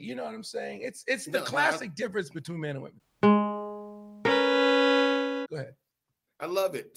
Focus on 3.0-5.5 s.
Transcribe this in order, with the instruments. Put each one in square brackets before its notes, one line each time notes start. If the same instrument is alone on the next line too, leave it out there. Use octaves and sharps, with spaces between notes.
[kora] G#3
[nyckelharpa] C#4 B4 [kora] A#4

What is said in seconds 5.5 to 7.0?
Go ahead. I love it.